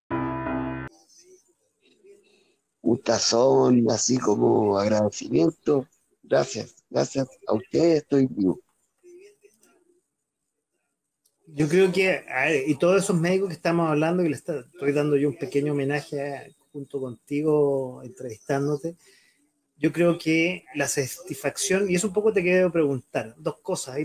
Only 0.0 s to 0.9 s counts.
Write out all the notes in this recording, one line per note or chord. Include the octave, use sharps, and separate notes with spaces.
C2 E4
C2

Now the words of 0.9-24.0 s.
Un tazón así como agradecimiento. Gracias, gracias a ustedes estoy vivo. Yo creo que, y todos esos médicos que estamos hablando, que le estoy dando yo un pequeño homenaje junto contigo, entrevistándote, yo creo que la satisfacción, y eso un poco te quiero preguntar, dos cosas ahí